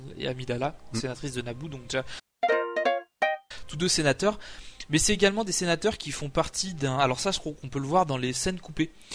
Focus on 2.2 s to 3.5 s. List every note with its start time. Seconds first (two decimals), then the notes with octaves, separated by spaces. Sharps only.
2.43 F5
2.48 F4 A#4 C5 D#5
2.76 D#5
2.85 C#5 F5
3.22 D#5 G5